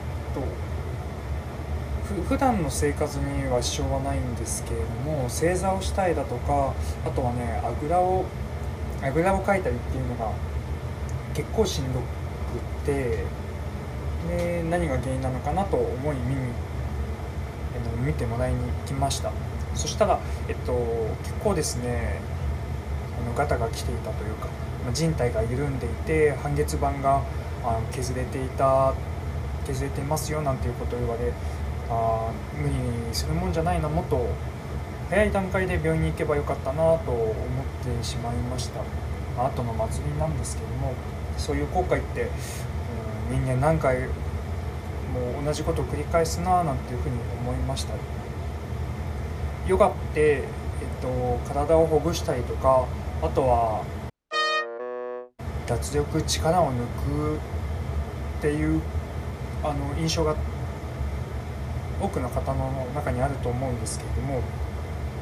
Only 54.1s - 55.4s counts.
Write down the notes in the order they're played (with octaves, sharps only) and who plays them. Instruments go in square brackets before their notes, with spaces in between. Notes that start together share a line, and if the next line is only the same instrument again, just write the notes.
[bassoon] A#2 [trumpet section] D#5
[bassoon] B2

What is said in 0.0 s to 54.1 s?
と普段の生活には支障はないんですけれども正座をしたいだとかあとはねあぐらをあぐらをかいたりっていうのが結構しんどくってで何が原因なのかなと思い見に見てもらいに行きました。そしたら、えっと、結構ですねあのガタが来ていたというか人体が緩んでいて半月板があの削れていた削れていますよなんていうことを言われあ無理にするもんじゃないなもっと早い段階で病院に行けばよかったなと思ってしまいました、あ、後の祭りなんですけどもそういう後悔って、うん、人間何回も同じことを繰り返すななんていうふうに思いました。ヨガって、えっと、体をほぐしたりとかあとは